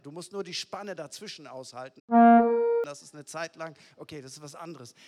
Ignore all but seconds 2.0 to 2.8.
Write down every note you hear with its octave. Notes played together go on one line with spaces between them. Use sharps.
A#3
A#4